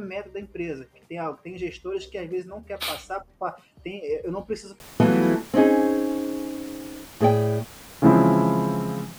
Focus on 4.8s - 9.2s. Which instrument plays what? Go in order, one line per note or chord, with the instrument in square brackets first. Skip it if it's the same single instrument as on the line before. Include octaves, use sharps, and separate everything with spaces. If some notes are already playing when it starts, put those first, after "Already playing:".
[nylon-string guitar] E3 F#3 G3 A3 B3 F4
C4 C#4 D#4 G#4
A2 G#4 D5 G5
[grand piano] C#3 E3 F3 G#3 C4 E4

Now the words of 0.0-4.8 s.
meta da empresa. Que tem, tem gestores que às vezes não quer passar, tem, eu não preciso